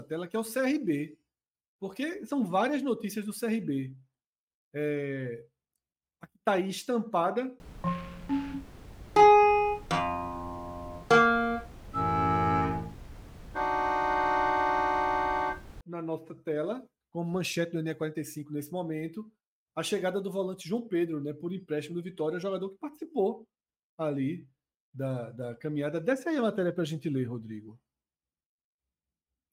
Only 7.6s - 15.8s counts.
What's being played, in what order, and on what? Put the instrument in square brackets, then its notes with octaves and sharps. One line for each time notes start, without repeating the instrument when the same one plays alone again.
[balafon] F3
C#4
[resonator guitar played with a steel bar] G#4
F2
A#3
[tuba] A1 [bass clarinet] F#2 [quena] E6
[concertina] D4 D#4 F#4 C5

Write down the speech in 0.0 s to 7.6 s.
tela, que é o CRB. Porque são várias notícias do CRB. É... Está aí estampada